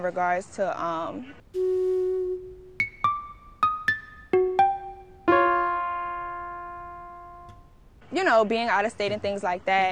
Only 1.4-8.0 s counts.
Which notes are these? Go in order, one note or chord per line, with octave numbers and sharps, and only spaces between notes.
F#4
C#7
D6
D#6
A6
F#4
G5
F4 C#5